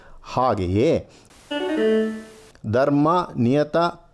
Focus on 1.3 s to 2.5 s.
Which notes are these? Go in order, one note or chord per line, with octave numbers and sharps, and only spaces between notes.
D4
F#4
D#4
A3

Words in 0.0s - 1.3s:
ಹಾಗೆಯೇ